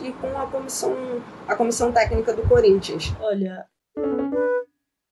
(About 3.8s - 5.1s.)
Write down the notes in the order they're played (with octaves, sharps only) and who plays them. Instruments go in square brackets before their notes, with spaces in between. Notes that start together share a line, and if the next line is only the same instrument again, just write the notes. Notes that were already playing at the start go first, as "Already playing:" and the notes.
[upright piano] D4 [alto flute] A4
[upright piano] C#4
B3
C#4
[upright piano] D4 [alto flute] B4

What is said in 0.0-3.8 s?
e com a comissão, a comissão técnica do Corinthians. Olha,